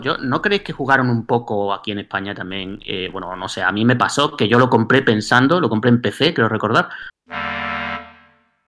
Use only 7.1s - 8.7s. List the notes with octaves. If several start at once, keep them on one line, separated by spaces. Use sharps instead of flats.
E2 D3 G3 A#3